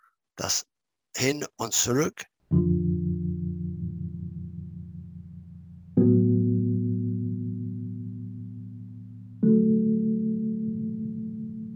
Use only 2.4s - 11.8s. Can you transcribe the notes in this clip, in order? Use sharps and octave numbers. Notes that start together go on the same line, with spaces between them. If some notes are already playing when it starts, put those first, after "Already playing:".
F2 D3 F3
A2 F#3 B3
D3 F#3 A3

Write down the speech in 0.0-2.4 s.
das hin und zurück,